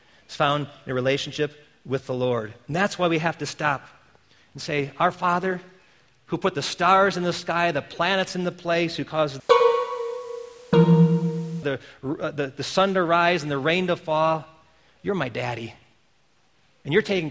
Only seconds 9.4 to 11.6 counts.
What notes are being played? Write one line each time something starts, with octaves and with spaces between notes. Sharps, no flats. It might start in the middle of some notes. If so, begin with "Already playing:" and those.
A#4 B4 C#6
E3 F3 A#4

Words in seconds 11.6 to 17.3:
the, uh, the, the sun to rise and the rain to fall, you're my daddy. And you're taking